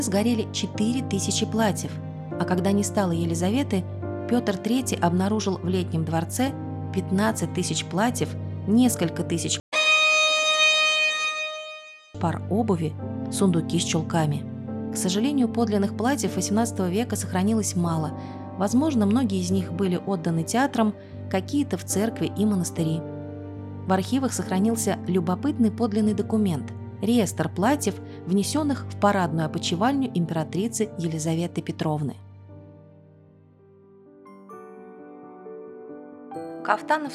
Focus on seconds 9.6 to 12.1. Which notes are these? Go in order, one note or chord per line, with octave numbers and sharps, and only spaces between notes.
D#5 D#6